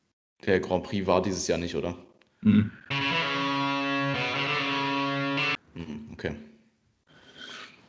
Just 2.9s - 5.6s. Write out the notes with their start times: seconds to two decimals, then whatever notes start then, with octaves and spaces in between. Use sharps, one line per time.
2.91 C#3
3.01 C#3
3.12 E3
3.22 C#3
4.14 B2
4.35 C#3
4.48 D3
4.59 C#3
5.37 D3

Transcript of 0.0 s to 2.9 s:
der Grand Prix war dieses Jahr nicht, oder? Mhm.